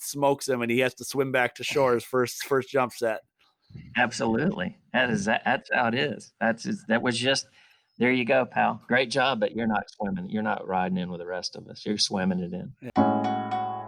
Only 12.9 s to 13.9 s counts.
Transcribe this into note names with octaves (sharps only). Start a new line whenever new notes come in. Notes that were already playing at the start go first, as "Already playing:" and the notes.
A2 G#3 C#4 F#4
F#4
F#4